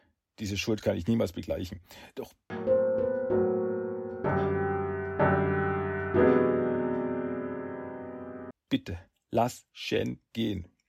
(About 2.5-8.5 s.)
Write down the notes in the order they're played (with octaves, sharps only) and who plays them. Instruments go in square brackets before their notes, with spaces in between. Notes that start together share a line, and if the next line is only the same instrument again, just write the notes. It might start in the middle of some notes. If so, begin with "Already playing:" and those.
Already playing: [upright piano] A2 F#3 A#3
[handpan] C5
B4
[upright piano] A2 F#3 A#3 [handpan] F#4
[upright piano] F#2 D3 G3 [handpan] G4
[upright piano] F#2 D3 G3 [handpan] G4
[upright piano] C3 E3 G#3 B3 D4 [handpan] F#4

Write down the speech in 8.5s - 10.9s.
bitte, lass Shen gehen.